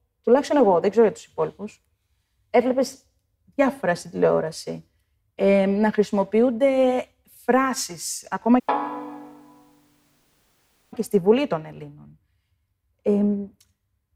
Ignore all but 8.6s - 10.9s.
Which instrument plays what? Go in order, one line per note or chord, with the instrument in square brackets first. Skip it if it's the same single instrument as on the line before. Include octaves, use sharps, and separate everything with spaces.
[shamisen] D3 B3 C#4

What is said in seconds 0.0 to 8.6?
τουλάχιστον εγώ, δεν ξέρω για τους υπόλοιπους, έβλεπες διάφορα στην τηλεόραση ε, να χρησιμοποιούνται φράσεις, ακόμα